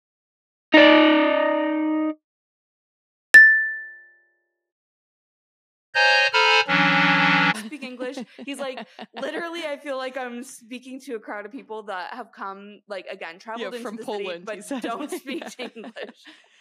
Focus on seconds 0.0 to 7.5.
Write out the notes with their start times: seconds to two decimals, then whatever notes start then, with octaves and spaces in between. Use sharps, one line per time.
0.74 D#4 D5
3.34 A6
5.95 C5 C#5 D#5 G#5 A#5 G6
6.33 A4 C5 G#5 A#5 B5 F6
6.68 E3 F#3 C#4 D4